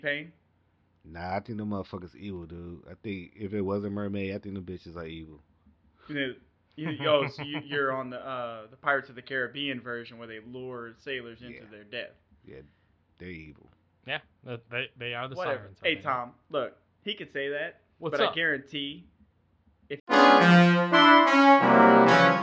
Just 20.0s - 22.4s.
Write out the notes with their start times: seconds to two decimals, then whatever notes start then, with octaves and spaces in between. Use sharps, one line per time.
20.10 G#3 B3 C#4 D4 F4 G#4
20.40 F3
20.92 D4 E4 C6
21.26 C#4
21.60 C3 F#3 G3 A#3 E4
22.05 C#3 E3 F3 G3 C#4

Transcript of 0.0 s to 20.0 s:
Pain? Nah, I think the motherfuckers evil, dude. I think if it wasn't mermaid, I think the bitches are evil. You know, you, oh, so you, you're on the uh, the Pirates of the Caribbean version where they lure sailors into Yeah. their death. Yeah, they're evil. yeah, they they are the Whatever. sirens. I Hey think. Tom, look, he could say that. What's but up? I guarantee, if